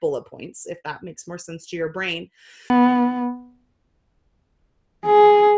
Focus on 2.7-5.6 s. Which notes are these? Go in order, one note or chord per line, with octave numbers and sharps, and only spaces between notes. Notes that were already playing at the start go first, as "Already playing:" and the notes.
Already playing: B3
G#4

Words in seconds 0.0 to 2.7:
bullet points if that makes more sense to your brain